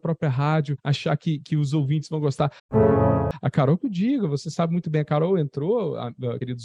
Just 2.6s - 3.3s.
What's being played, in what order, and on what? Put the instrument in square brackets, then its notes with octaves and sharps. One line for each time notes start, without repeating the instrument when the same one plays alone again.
[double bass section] F2 A2 C#3 A3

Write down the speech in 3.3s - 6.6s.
A Carol que eu diga, você sabe muito bem, a Carol entrou, a, a, queridos